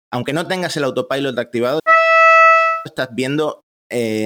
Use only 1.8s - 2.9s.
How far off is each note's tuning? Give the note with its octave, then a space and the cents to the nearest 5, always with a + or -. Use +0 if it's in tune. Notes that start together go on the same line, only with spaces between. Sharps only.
E5 -10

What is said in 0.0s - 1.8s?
aunque no tengas el autopilot activado,